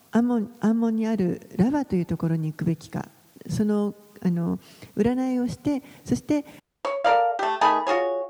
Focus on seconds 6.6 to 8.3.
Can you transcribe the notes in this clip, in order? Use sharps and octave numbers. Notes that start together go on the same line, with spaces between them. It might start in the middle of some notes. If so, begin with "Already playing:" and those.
C#5
A4 A#4 D5 F5
A3 G4
D#3 A3 G#4 B5
F4 F#4 G#4 C#5